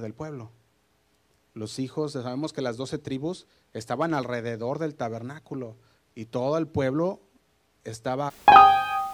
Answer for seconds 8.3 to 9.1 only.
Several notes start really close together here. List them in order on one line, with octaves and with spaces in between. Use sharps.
G#5 G5 D#6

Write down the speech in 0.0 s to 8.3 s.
del pueblo. Los hijos, sabemos que las doce tribus estaban alrededor del tabernáculo y todo el pueblo estaba